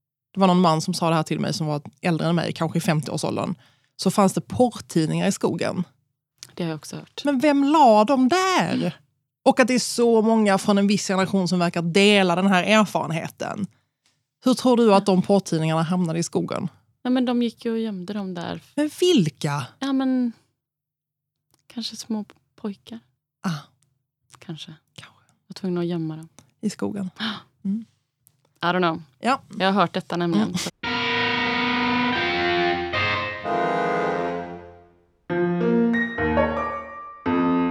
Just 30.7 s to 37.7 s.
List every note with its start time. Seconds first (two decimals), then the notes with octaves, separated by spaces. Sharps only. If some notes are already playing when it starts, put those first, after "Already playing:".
30.84 B3 A#4
32.13 F4 G5
32.93 C5 D#5
33.44 F2 D#3 E3 G#3 F5
35.30 F3
35.61 A#3
35.93 A#6
36.18 D#2
36.37 C#5
36.57 D6
37.26 F2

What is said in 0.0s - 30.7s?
det var någon man som sa det här till mig som var äldre än mig, kanske i 50-årsåldern, så fanns det porrtidningar i skogen. Det har jag också hört. Men vem la dem där? Och att det är så många från en viss generation som verkar dela den här erfarenheten. Hur tror du att de porrtidningarna hamnade i skogen? Ja, men de gick ju och gömde dem där. Men vilka? Ja, men kanske små pojkar. Ah, Kanske. kanske. Tvungna att gömma dem. I skogen. I don't know. Ja. Jag har hört detta nämligen. Mm.